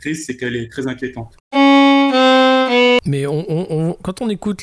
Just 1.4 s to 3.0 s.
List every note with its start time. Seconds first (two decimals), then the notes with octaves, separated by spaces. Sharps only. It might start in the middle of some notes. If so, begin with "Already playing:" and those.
1.53 C#4
2.11 C4
2.69 B3